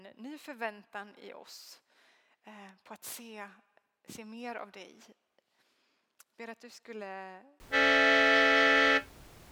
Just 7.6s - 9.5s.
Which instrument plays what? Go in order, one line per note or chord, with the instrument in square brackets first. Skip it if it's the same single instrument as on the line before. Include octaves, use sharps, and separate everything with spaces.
[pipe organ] C#4 A4 C5 D5 E5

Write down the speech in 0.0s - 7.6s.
ny förväntan i oss Eh, på att se, se mer av dig. Ber att du skulle